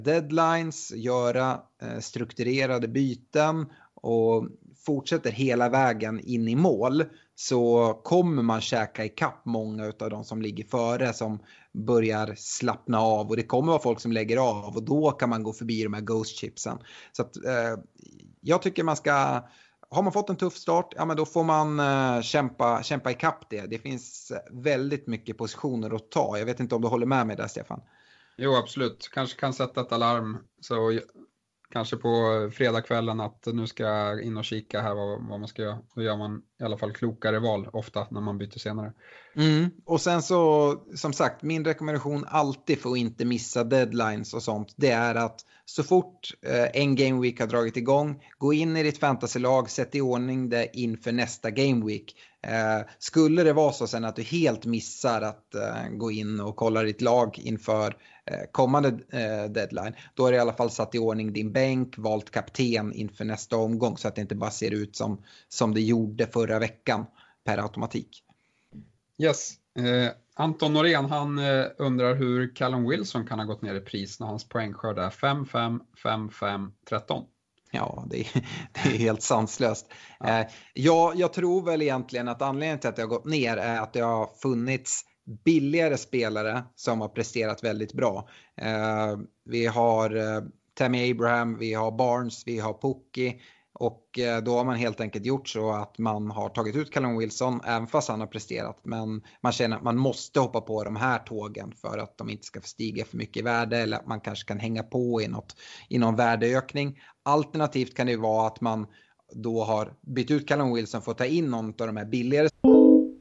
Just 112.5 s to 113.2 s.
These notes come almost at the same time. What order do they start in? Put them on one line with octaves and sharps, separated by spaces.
C4 A4 B4 D#4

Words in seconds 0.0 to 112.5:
deadlines, göra eh, strukturerade byten och fortsätter hela vägen in i mål så kommer man käka ikapp många av de som ligger före som börjar slappna av och det kommer vara folk som lägger av och då kan man gå förbi de här ghost chipsen. Så att, eh, jag tycker man ska har man fått en tuff start, ja men då får man eh, kämpa, kämpa ikapp det. Det finns väldigt mycket positioner att ta. Jag vet inte om du håller med mig där Stefan? Jo absolut, kanske kan sätta ett alarm så kanske på fredagskvällen att nu ska jag in och kika här vad, vad, man ska göra. Då gör man i alla fall klokare val ofta när man byter senare. Mm. Och sen så, som sagt, min rekommendation alltid för att inte missa deadlines och sånt, det är att så fort eh, en game week har dragit igång, gå in i ditt fantasylag, sätt i ordning det inför nästa game week. Eh, skulle det vara så sen att du helt missar att eh, gå in och kolla ditt lag inför eh, kommande eh, deadline, då har du i alla fall satt i ordning din bänk, valt kapten inför nästa omgång så att det inte bara ser ut som, som det gjorde förra veckan per automatik. Yes. Eh, Anton Norén han eh, undrar hur Callum Wilson kan ha gått ner i pris när hans poängskörd är 5-5, 5-5, 13. Ja, det är, det är helt sanslöst. Ja. Eh, jag, jag tror väl egentligen att anledningen till att det har gått ner är att det har funnits billigare spelare som har presterat väldigt bra. Eh, vi har eh, Tammy Abraham, vi har Barnes, vi har Pookie. Och då har man helt enkelt gjort så att man har tagit ut Callum Wilson även fast han har presterat. Men man känner att man måste hoppa på de här tågen för att de inte ska stiga för mycket i värde eller att man kanske kan hänga på i, något, i någon värdeökning. Alternativt kan det vara att man då har bytt ut Callum Wilson för att ta in någon av de här billigare